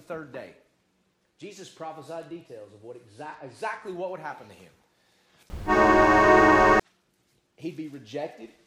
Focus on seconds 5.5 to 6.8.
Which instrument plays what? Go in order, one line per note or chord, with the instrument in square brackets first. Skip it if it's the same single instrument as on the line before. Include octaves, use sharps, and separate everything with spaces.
[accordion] A2 G#3 D#4 F#4